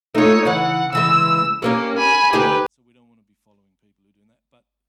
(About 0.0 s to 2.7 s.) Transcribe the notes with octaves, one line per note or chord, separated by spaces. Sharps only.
A3 D#4 F4 C#5
C#3 E3 F#5
C#3 E3 G#3 E6
A#3 C#4 G4 A#4 C#5
G#5 B5
D2 D#4 G4 G#4 B4